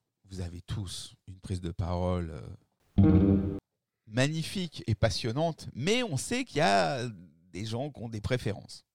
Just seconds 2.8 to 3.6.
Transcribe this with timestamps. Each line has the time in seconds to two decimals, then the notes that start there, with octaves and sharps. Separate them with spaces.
2.98 G2
3.04 D#3
3.09 F#2
3.15 F#3
3.20 G2